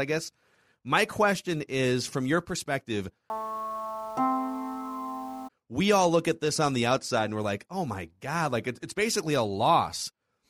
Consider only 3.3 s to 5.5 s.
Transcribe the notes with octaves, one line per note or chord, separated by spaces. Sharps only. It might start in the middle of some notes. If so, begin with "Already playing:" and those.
Already playing: A3
C4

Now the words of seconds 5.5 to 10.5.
we all look at this on the outside and we're like, oh my god, like it's it's basically a loss.